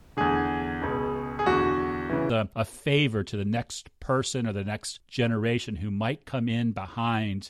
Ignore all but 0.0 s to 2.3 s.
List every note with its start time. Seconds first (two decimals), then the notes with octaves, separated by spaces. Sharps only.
0.17 E2 D3 G#4
0.82 C#2 B2
1.39 G#4
1.46 E2 D3 F#4
2.09 C#3 E3